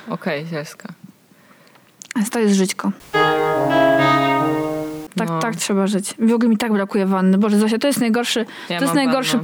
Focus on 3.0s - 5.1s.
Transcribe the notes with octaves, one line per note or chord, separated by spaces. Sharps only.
D#3 G#4
C#3
E4
C#3 D#4
D#3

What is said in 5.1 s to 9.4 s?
Tak, No. tak trzeba żyć. W ogóle mi tak brakuje wanny. Boże, Zosia, to jest najgorszy, Ja to jest najgorszy wannę.